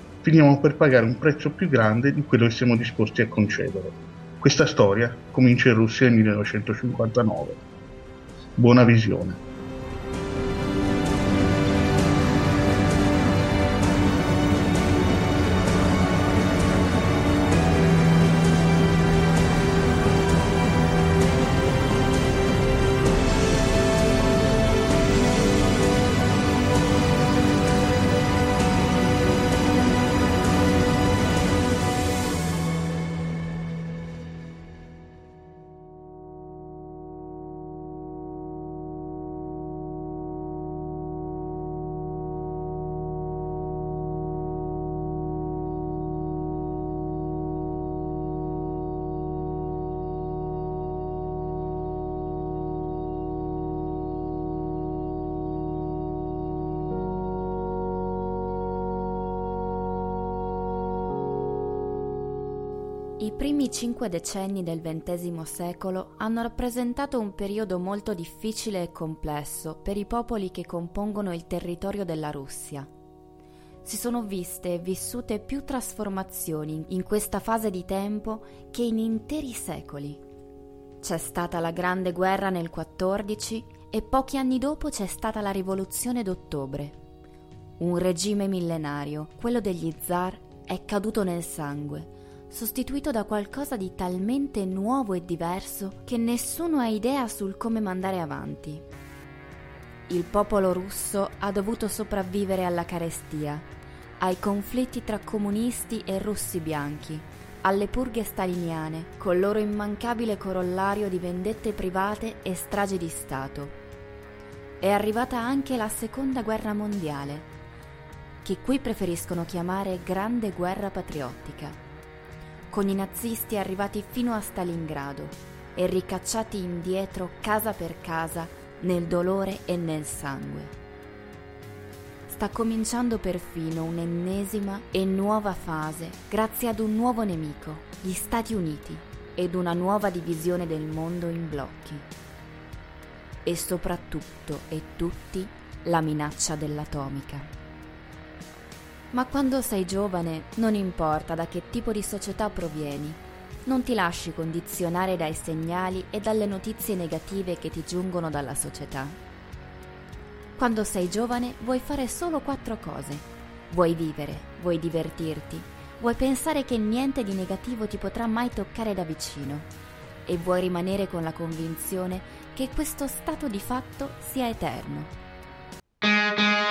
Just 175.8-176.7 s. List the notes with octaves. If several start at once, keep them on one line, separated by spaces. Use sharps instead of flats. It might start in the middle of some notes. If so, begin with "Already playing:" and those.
G#3
G#3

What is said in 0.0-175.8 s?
finiamo per pagare un prezzo più grande di quello che siamo disposti a concedere. Questa storia comincia in Russia nel 1959. Buona visione. Primi cinque decenni del XX secolo hanno rappresentato un periodo molto difficile e complesso per i popoli che compongono il territorio della Russia. si sono viste e vissute più trasformazioni in questa fase di tempo che in interi secoli. C'è stata la Grande Guerra nel 14 e pochi anni dopo c'è stata la Rivoluzione d'ottobre. Un regime millenario, quello degli zar, è caduto nel sangue, sostituito da qualcosa di talmente nuovo e diverso che nessuno ha idea sul come mandare avanti. Il popolo russo ha dovuto sopravvivere alla carestia, ai conflitti tra comunisti e russi bianchi, alle purghe staliniane, col loro immancabile corollario di vendette private e stragi di Stato. È arrivata anche la seconda guerra mondiale, che qui preferiscono chiamare Grande Guerra Patriottica, con i nazisti arrivati fino a Stalingrado e ricacciati indietro casa per casa nel dolore e nel sangue. Sta cominciando perfino un'ennesima e nuova fase grazie ad un nuovo nemico, gli Stati Uniti, ed una nuova divisione del mondo in blocchi. E soprattutto e tutti la minaccia dell'atomica. Ma quando sei giovane non importa da che tipo di società provieni, non ti lasci condizionare dai segnali e dalle notizie negative che ti giungono dalla società. Quando sei giovane vuoi fare solo quattro cose. Vuoi vivere, vuoi divertirti, vuoi pensare che niente di negativo ti potrà mai toccare da vicino e vuoi rimanere con la convinzione che questo stato di fatto sia eterno.